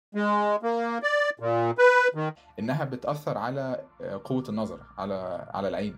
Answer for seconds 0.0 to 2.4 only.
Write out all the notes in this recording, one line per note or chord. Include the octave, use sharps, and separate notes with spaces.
G#3
A#3
D5
A#2
B4
D#3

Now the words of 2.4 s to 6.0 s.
إنها بتأثر على آه قوة النظر على على العين.